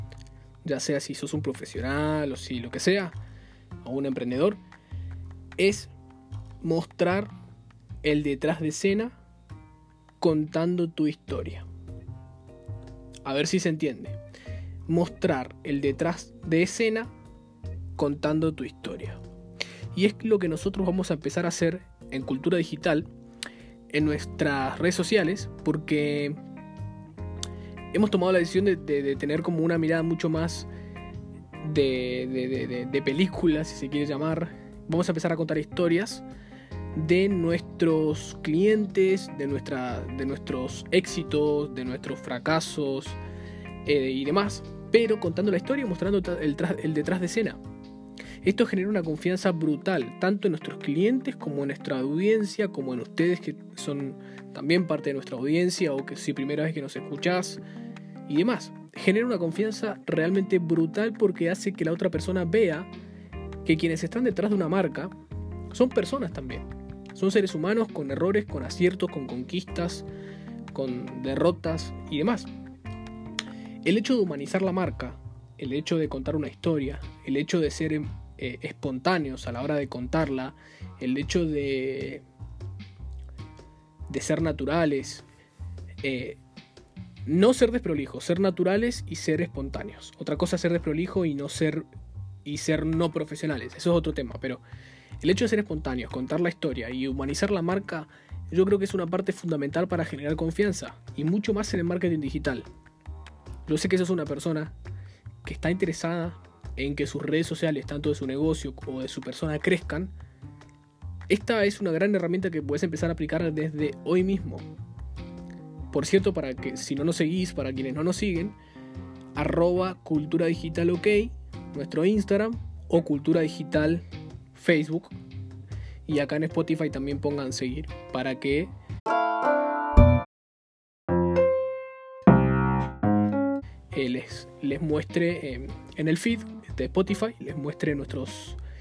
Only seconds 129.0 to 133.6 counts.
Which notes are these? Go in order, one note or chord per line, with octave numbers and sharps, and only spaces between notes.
A3 E4 F5
C4 D4
F2 B2 D5
F2
C5
C2
G#2
C#4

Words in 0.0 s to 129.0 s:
ya sea si sos un profesional o si lo que sea, o un emprendedor, es mostrar el detrás de escena contando tu historia. A ver si se entiende. Mostrar el detrás de escena contando tu historia. Y es lo que nosotros vamos a empezar a hacer en Cultura Digital en nuestras redes sociales porque hemos tomado la decisión de, tener como una mirada mucho más de, de, si se quiere llamar. Vamos a empezar a contar historias de nuestros clientes, de, nuestra, de nuestros éxitos, de nuestros fracasos eh, y demás, pero contando la historia y mostrando el, el detrás de escena. Esto genera una confianza brutal, tanto en nuestros clientes como en nuestra audiencia, como en ustedes que son también parte de nuestra audiencia o que si primera vez que nos escuchás y demás. Genera una confianza realmente brutal porque hace que la otra persona vea que quienes están detrás de una marca son personas también. Son seres humanos con errores, con aciertos, con conquistas, con derrotas y demás. El hecho de humanizar la marca, el hecho de contar una historia, el hecho de ser eh, espontáneos a la hora de contarla, el hecho de, de ser naturales, eh, no ser desprolijos, ser naturales y ser espontáneos. Otra cosa es ser desprolijo y no ser y ser no profesionales, eso es otro tema, pero el hecho de ser espontáneos, contar la historia y humanizar la marca, yo creo que es una parte fundamental para generar confianza y mucho más en el marketing digital. Yo sé que sos una persona que está interesada en que sus redes sociales, tanto de su negocio como de su persona, crezcan, esta es una gran herramienta que puedes empezar a aplicar desde hoy mismo. Por cierto, para que si no nos seguís, para quienes no nos siguen, arroba cultura digital ok, nuestro Instagram, o cultura digital Facebook. Y acá en Spotify también pongan seguir para que